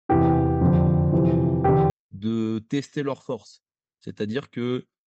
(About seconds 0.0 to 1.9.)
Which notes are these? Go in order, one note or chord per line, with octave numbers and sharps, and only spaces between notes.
E2 C3 E3 G4
F2 D3
F2 C3 E3
E2 D3 G4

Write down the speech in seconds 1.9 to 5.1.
de tester leur force. C'est-à-dire que